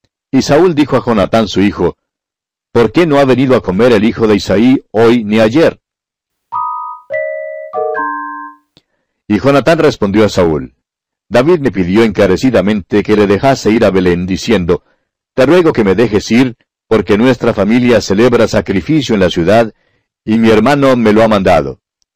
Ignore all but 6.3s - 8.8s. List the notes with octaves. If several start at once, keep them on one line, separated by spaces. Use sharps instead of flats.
A#5 B5 D6 D#6
C#5 D#5 B6
A4 A#4 D#5 F#5 D6
D4 A#5 C6 G6 G#6